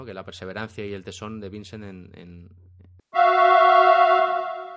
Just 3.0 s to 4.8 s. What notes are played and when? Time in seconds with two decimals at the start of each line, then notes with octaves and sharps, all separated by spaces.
3.14 F#4 E5 F5